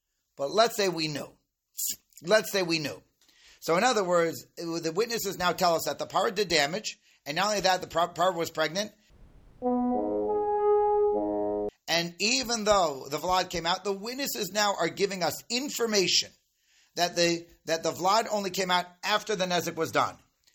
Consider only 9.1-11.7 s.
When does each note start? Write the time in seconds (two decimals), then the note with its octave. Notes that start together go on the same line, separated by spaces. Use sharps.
9.63 B3
9.94 G#2
10.27 G#4
11.14 G#2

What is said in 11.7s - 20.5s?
and even though the Vlad came out, the witnesses now are giving us information that the that the Vlad only came out after the Nezik was done.